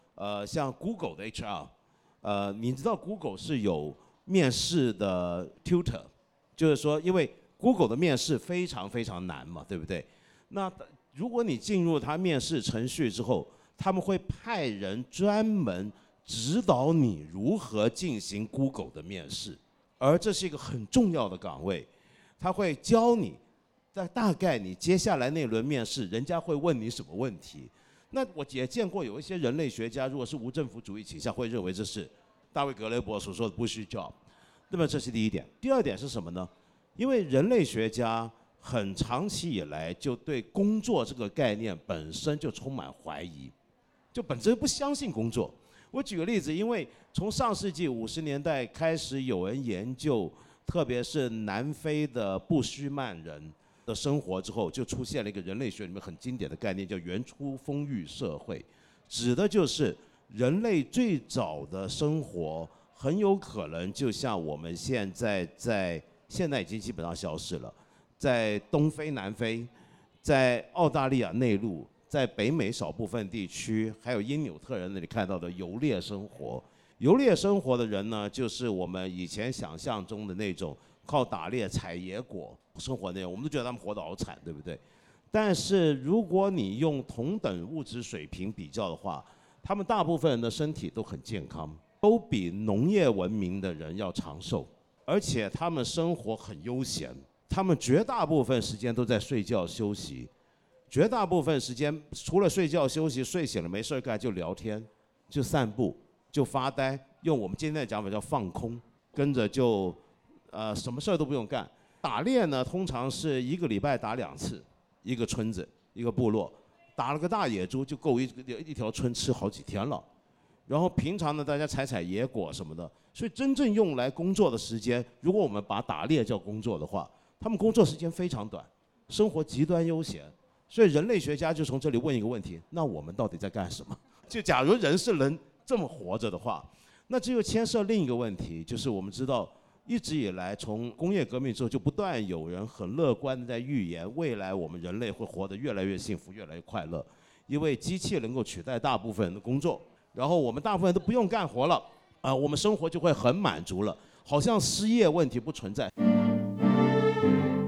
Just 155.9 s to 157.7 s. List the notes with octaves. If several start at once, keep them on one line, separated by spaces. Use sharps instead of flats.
A2 G3 A#3 D4
C3 G3 A#3 D4 A4
G2 D3 G3 C4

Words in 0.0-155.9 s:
呃，像 Google 的 HR，呃，你知道 Google 是有 面试的 tutor，就是说，因为 Google 的面试非常非常难嘛，对不对？那如果你进入他面试程序之后，他们会派人专门 指导你如何进行 Google 的面试。而这是一个很重要的岗位，他会教你，在大概你接下来那轮面试，人家会问你什么问题。那我也见过有一些人类学家，如果是无政府主义倾向，会认为这是 大卫格雷伯所说的 “bush job”。那么这是第一点。第二点是什么呢？因为人类学家很长期以来就对工作这个概念本身就充满怀疑，就本身不相信工作。我举个例子，因为从上世纪五十年代开始，有人研究，特别是南非的布须曼人的生活之后，就出现了一个人类学里面很经典的概念，叫原初丰裕社会，指的就是人类最早的生活很有可能就像我们现在在现在已经基本上消失了，在东非、南非，在澳大利亚内陆。在北美少部分地区，还有因纽特人那里看到的游猎生活，游猎生活的人呢，就是我们以前想象中的那种靠打猎采野果生活那样，我们都觉得他们活得好惨，对不对？但是如果你用同等物质水平比较的话，他们大部分人的身体都很健康，都比农业文明的人要长寿，而且他们生活很悠闲，他们绝大部分时间都在睡觉休息。绝大部分时间除了睡觉休息，睡醒了没事儿干就聊天，就散步，就发呆。用我们今天的讲法叫放空，跟着就，呃，什么事儿都不用干。打猎呢，通常是一个礼拜打两次，一个村子一个部落，打了个大野猪就够一一条村吃好几天了。然后平常呢，大家采采野果什么的。所以真正用来工作的时间，如果我们把打猎叫工作的话，他们工作时间非常短，生活极端悠闲。所以人类学家就从这里问一个问题：那我们到底在干什么？就假如人是能这么活着的话，那这又牵涉另一个问题，就是我们知道一直以来，从工业革命之后，就不断有人很乐观的在预言，未来我们人类会活得越来越幸福，越来越快乐，因为机器能够取代大部分人的工作，然后我们大部分都不用干活了，啊，我们生活就会很满足了，好像失业问题不存在。